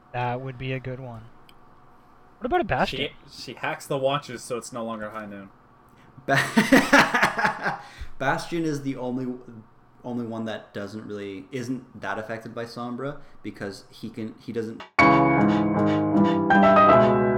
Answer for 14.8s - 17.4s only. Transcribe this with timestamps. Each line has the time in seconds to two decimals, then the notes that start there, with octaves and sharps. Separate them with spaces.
14.99 C#2 C#3 E3 C#6 C#7
15.36 G#2 E3 G#3
15.74 G#2 D#3 G#3
16.12 G2 E3 G3
16.50 G2 G3 G5 G6
16.63 E5 E6
16.76 D#5 D#6
16.88 C#2 B2 G#3 E5 E6